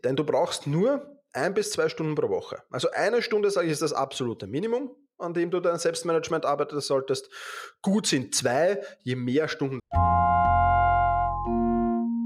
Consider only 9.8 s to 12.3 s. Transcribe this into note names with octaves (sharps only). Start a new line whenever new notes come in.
F#1 F2 F5 G#5 C6
F1
A#3 F4